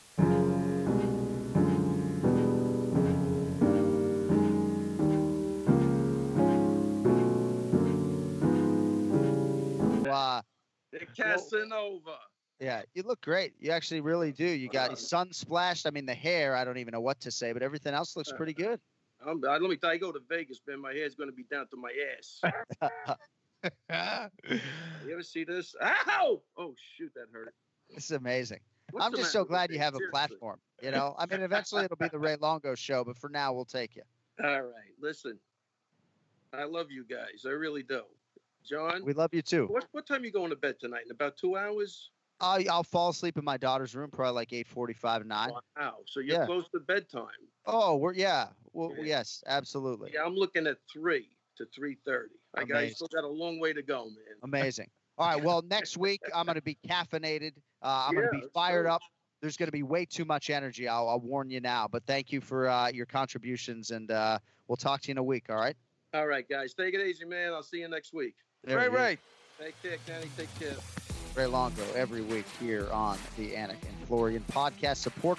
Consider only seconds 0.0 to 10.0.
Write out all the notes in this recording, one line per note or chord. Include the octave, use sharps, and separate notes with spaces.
F#1 F#2 C#3 F3
C2 B2 G#3
F#2 D3 F3 G#3
E1 E2 B2 G3 B3
F#1 F2 C#3
G2 D#3 G3 A#3 D4
F#2 D#3 G#3
D#2 D#3 G3
C#2 C#3 F3 A#3
G#2 F3 G#3 C#4 F4
B2 F#3 A3 C#4 F4
F#2 D3 F#3 A#3
G#2 F3 G#3 B3
C#3 E3 G3
A1 A2 E3 G#3 B3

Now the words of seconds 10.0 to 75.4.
that. uh, The Casanova. Yeah, you look great. You actually really do. You got Uh, sun splashed. I mean, the hair. I don't even know what to say, but everything else looks pretty good. I'm, I, let me tell you, I go to Vegas, man. My hair's going to be down to my ass. you ever see this? Ow! Oh, shoot, that hurt. This is amazing. What's I'm just so glad you have a platform. You know, I mean, eventually it'll be the Ray Longo show, but for now, we'll take you. All right, listen. I love you guys. I really do. John, We love you too. what, what time you going to bed tonight? In about two hours? I'll, I'll fall asleep in my daughter's room, probably like 8:45, 9. Wow. So you're Yeah. close to bedtime. Oh, we're yeah. Well, Yeah. yes, absolutely. Yeah, I'm looking at three to three thirty. I got I Amazing. still got a long way to go, man. Amazing. All right. Well, next week I'm going to be caffeinated. Uh, I'm going to be fired go. up. There's going to be way too much energy. I'll, I'll warn you now. But thank you for uh, your contributions, and uh, we'll talk to you in a week. All right. All right, guys. Take it easy, man. I'll see you next week. There Right, right. Take care, Kenny. Take care. Ray Longo every week here on the Anik and Florian podcast. Support